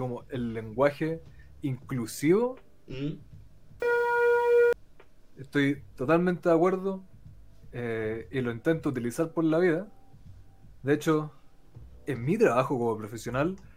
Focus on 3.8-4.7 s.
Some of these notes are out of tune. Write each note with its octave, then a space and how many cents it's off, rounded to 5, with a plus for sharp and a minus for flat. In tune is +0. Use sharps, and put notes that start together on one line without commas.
A#4 +40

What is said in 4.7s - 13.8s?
Estoy totalmente de acuerdo eh, y lo intento utilizar por la vida. De hecho, en mi trabajo como profesional,